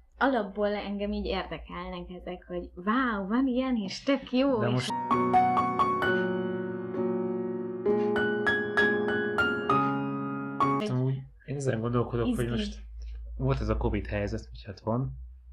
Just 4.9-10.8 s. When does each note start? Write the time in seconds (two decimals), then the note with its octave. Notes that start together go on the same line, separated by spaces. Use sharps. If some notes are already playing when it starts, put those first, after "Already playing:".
Already playing: B2 F#3 A#5
5.11 B2 F#3 C#6
5.33 F#5
5.57 C#6
5.79 C#6
6.02 A#2 F#3 F#6
6.94 A#2 F#3
7.86 A#2 G#3
8.16 F#6
8.47 G#6
8.77 A#2 G#3 G#6
9.08 F#6
9.38 F6
9.69 C#3 G#3 D#6
10.60 C#3 C#6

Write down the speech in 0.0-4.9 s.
alapból engem így érdekelnek ezek, hogy wow, van ilyen, és tök jó, De és most